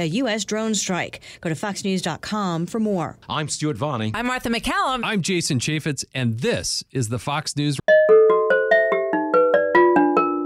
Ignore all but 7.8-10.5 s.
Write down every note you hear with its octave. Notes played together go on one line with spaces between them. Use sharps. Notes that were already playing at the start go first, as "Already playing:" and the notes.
D#5
A4
F#4
C5
E5
G4
D#4
B4
D5
F4
D4
A#4